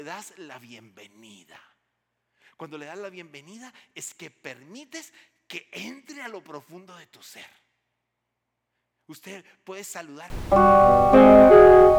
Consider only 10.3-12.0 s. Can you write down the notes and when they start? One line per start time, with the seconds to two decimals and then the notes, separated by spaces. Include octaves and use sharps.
10.52 G3 F#4
10.84 B2
11.13 G#3 C4 D#5 F#5 G#5
11.50 F#4 G#4